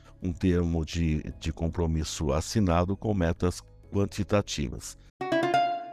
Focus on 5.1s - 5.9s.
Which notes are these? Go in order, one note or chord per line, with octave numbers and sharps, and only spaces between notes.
F#4
E4
F4
F5